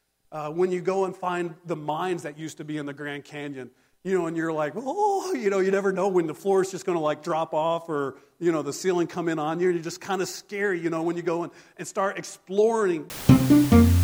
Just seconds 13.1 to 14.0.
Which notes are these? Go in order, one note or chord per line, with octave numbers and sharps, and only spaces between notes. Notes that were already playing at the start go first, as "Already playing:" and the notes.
C3 C4
D4
F2 A#3